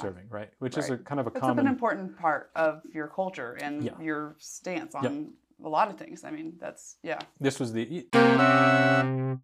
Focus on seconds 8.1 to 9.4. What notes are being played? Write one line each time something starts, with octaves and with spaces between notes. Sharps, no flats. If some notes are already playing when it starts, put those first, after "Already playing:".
C3 A#3 G5
C#4 E5 F#5 E6